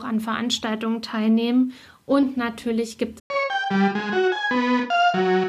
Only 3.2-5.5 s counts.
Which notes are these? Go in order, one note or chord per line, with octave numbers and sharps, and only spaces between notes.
C#5
G5
G3
G#3
F#4
G#5
B3
F5
F#3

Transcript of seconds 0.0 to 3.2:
an Veranstaltungen teilnehmen und natürlich gibt